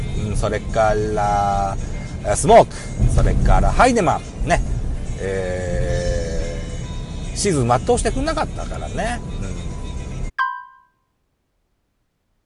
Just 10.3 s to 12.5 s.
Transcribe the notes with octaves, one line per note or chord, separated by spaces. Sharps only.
B5 C6 G6